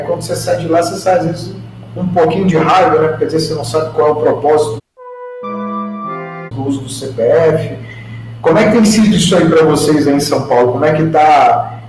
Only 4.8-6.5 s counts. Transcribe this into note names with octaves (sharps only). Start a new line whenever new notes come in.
B4
A#2 G#3 E4 D6
E3 C4 F4 G4